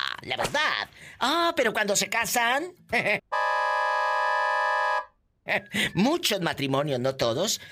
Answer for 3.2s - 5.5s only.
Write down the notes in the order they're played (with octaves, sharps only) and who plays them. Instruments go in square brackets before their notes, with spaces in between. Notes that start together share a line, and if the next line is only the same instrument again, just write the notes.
[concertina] C5 D5 D#5 G#5 A5 B5